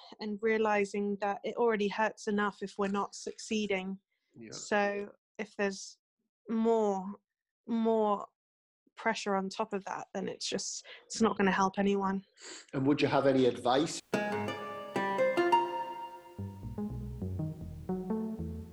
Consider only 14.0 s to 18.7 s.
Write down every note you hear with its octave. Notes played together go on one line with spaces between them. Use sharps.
G#3
G#2
D5
G3
C5
F4
A#5
G2
A#1
G#3
B1
F#2
D#3
E1
F#3
A3
E2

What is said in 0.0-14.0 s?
and realizing that it already hurts enough if we're not succeeding. Yeah. so if there's more more pressure on top of that then it's just it's not going to help anyone. And would you have any advice